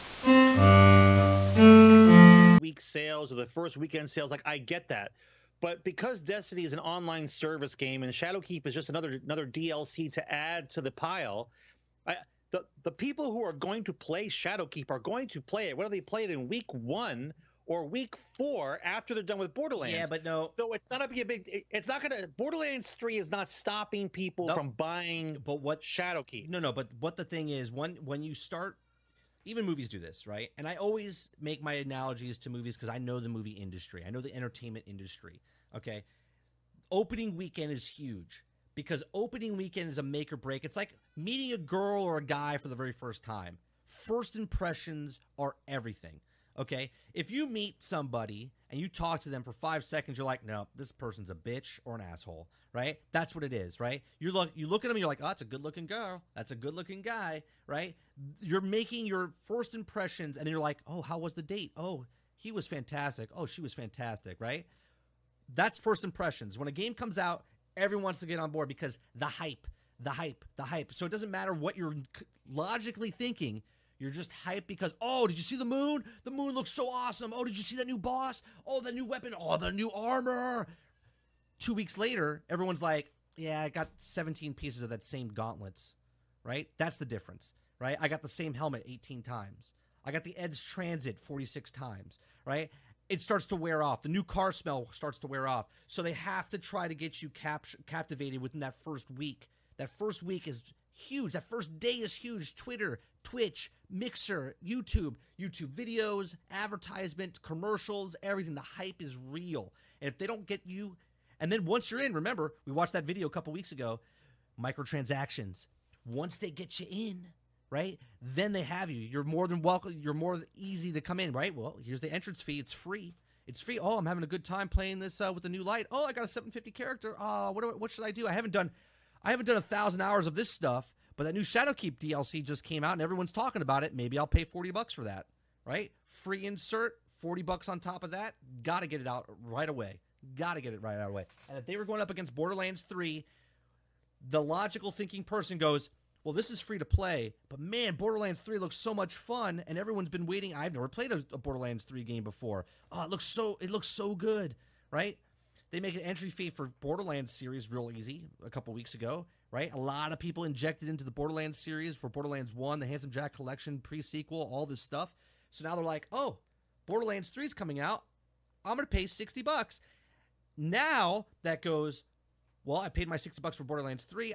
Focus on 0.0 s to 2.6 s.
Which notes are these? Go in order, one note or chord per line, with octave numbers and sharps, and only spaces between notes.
C4
G2
A3
F3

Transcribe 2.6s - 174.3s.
week sales or the first weekend sales. Like I get that, but because Destiny is an online service game and Shadowkeep is just another another DLC to add to the pile, I, the the people who are going to play Shadowkeep are going to play it. Whether they play it in week one or week four after they're done with Borderlands. Yeah, but no. So it's not gonna be a big, big. It's not gonna. Borderlands Three is not stopping people Nope. from buying But what Shadowkeep. No, no, but what the thing is, when when you start, even movies do this, right? And I always make my analogies to movies because I know the movie industry, I know the entertainment industry. Okay, opening weekend is huge because opening weekend is a make or break. It's like meeting a girl or a guy for the very first time. First impressions are everything. Okay, if you meet somebody and you talk to them for five seconds, you're like, no, this person's a bitch or an asshole, right? That's what it is, right? You look, you look at them, you're like, oh, that's a good looking girl, that's a good looking guy, right? You're making your first impressions, and you're like, oh, how was the date? Oh, he was fantastic. Oh, she was fantastic, right? That's first impressions. When a game comes out, everyone wants to get on board because the hype, the hype, the hype. So it doesn't matter what you're logically thinking. You're just hyped because, oh, did you see the moon? The moon looks so awesome. Oh, did you see that new boss? Oh, the new weapon. Oh, the new armor. Two weeks later, everyone's like, yeah, I got 17 pieces of that same gauntlets, right? That's the difference, right? I got the same helmet 18 times. I got the Ed's Transit 46 times, right? It starts to wear off. The new car smell starts to wear off. So they have to try to get you cap- captivated within that first week. That first week is huge. That first day is huge. Twitter, Twitch, Mixer, YouTube, YouTube videos, advertisement, commercials, everything. The hype is real. And if they don't get you, and then once you're in, remember, we watched that video a couple weeks ago, microtransactions. Once they get you in, right? Then they have you. You're more than welcome. You're more easy to come in, right? Well, here's the entrance fee. It's free. It's free. Oh, I'm having a good time playing this uh, with the new light. Oh, I got a 750 character. Oh, what do I, what should I do? I haven't done I haven't done a thousand hours of this stuff, but that new Shadowkeep DLC just came out and everyone's talking about it. Maybe I'll pay 40 bucks for that, right? Free insert, 40 bucks on top of that. Got to get it out right away. Got to get it right out of the way. And if they were going up against Borderlands 3, the logical thinking person goes, well, this is free to play, but man, Borderlands 3 looks so much fun, and everyone's been waiting. I've never played a, a Borderlands 3 game before. Oh, it looks so it looks so good, right? They make an entry fee for Borderlands series real easy a couple weeks ago, right? A lot of people injected into the Borderlands series for Borderlands 1, the Handsome Jack collection, pre-sequel, all this stuff. So now they're like, "Oh, Borderlands 3 is coming out. I'm going to pay 60 bucks." Now that goes, well, I paid my 60 bucks for Borderlands 3.